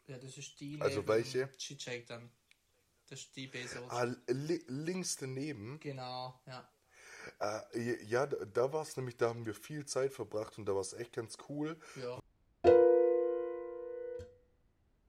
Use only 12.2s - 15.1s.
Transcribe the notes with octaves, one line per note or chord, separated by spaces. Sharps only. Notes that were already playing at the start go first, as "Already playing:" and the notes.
F4 A#4 B4